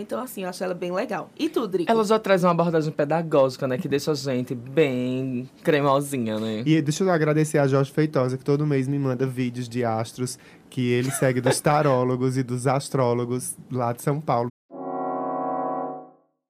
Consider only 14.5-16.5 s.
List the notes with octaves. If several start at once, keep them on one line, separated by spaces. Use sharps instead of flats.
D#3 F#3 C4 C#4 E4 F#4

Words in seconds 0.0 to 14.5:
Então, assim, eu acho ela bem legal. E tu, Drico? Ela já traz uma abordagem pedagógica, né? Que deixa a gente bem cremosinha, né? E deixa eu agradecer a Jorge Feitosa, que todo mês me manda vídeos de astros que ele segue dos tarólogos e dos astrólogos lá de São Paulo.